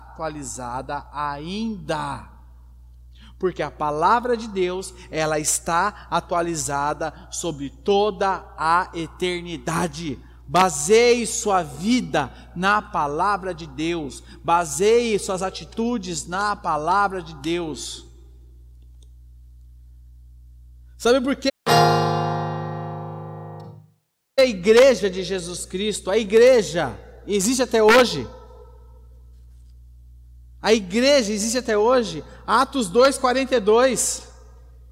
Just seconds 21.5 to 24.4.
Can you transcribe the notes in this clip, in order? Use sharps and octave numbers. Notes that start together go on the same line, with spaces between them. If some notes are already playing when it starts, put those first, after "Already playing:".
D#2 G#2 F4 G#4 A#4 F5